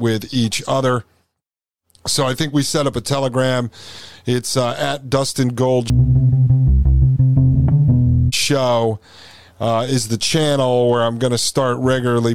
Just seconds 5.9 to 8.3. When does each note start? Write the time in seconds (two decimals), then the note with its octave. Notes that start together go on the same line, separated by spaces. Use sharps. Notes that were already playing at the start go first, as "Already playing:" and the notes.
Already playing: C2 B2 B3
5.98 C3
6.15 C3
6.32 C3
6.50 C3
6.67 C2
6.85 C2
7.02 C3
7.19 C3
7.36 E1 C3 C4
7.53 D2
7.71 D3
7.88 E1 B2 B3
8.05 E1